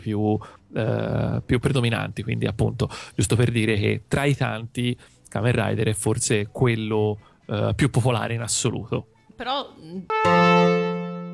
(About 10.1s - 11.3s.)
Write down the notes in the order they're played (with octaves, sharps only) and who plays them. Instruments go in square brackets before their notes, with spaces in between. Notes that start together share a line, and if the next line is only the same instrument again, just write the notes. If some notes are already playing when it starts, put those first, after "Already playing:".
Already playing: [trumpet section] A4
[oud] F3